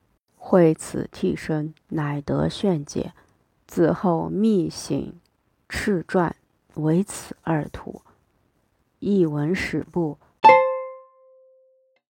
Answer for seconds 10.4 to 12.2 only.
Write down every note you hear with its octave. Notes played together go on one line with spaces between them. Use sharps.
C5 A5